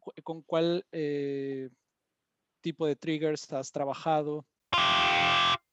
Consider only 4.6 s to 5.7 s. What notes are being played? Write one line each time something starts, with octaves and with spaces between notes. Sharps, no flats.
F4 G4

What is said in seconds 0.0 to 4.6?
¿con cuál eh, tipo de triggers has trabajado?